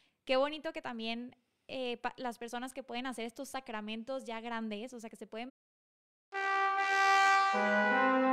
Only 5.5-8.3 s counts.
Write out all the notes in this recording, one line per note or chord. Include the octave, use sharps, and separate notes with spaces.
G4
G4
G#3 B4
C4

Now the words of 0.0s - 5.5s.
Qué bonito que también eh, las personas que pueden hacer estos sacramentos ya grandes, o sea, que se pueden